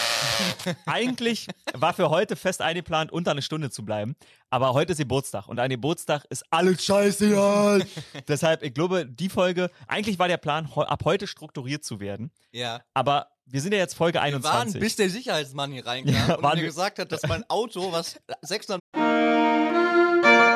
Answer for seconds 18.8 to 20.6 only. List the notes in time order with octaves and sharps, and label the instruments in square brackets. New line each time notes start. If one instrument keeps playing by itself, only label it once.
[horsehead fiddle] A#3 D#4
F4
A#3 D5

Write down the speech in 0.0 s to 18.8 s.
Eigentlich war für heute fest eingeplant, unter eine Stunde zu bleiben. Aber heute ist Geburtstag und an Geburtstag ist alles scheiße, ja. Deshalb, ich glaube, die Folge, eigentlich war der Plan, ab heute strukturiert zu werden. Ja. Aber wir sind ja jetzt Folge Wir waren, 21. bis der Sicherheitsmann hier reinkam Ja, und mir gesagt hat, dass mein Auto, was 600